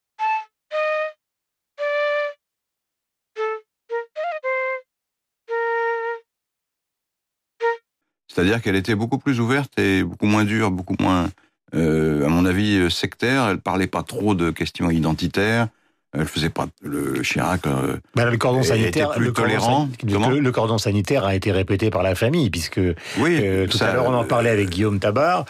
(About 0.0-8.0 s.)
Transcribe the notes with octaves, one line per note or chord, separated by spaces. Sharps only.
A5
D#5
D5
A4
A#4
D#5
F5
D#5
C5
A#4
A#4